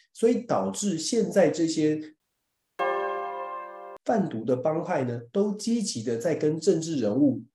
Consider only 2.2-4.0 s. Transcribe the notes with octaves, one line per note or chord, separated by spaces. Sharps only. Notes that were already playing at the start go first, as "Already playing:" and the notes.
G3 F4 C5